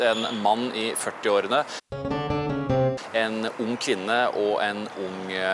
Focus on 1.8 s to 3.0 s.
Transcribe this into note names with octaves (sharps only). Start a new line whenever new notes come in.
C#3 C#4
C#4
D3 D4
D3 D4
C#3 C#4
C3 C4